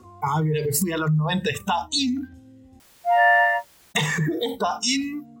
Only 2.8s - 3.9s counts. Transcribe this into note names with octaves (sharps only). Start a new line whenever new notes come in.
D5 F5 A#5